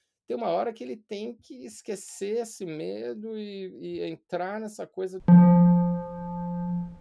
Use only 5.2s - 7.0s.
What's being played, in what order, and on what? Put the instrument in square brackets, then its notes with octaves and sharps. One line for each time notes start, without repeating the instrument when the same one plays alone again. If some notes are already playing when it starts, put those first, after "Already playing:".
[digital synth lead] F3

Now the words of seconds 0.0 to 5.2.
Tem uma hora que ele tem que esquecer esse medo e, e entrar nessa coisa